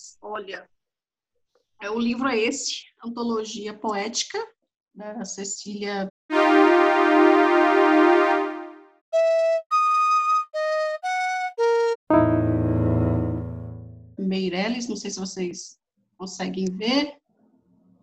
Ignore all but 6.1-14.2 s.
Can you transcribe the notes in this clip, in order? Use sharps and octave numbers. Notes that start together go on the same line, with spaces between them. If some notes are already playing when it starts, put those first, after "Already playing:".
D#4 F4 G4
E5
D#6
D#5
F#5
A#4
E2 A2 D#4 E4